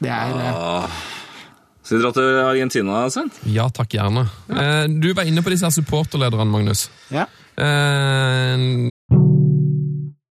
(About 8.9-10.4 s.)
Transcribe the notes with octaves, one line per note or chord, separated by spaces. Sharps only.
B2 D3 F#3